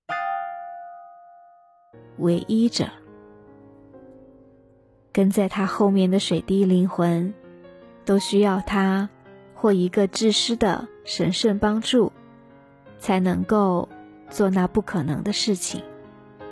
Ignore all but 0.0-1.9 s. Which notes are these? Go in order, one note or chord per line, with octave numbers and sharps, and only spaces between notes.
F5 G5 D#6 F#6 A6 C7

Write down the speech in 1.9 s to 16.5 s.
唯一者。跟在他后面的水滴灵魂，都需要他或一个至师的神圣帮助，才能够做那不可能的事情，